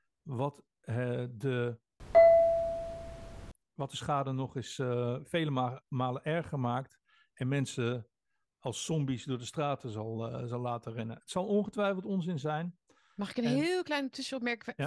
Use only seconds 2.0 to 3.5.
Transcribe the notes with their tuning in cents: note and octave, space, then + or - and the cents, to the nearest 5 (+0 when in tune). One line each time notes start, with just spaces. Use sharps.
E5 +20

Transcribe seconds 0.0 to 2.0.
wat, eh, de,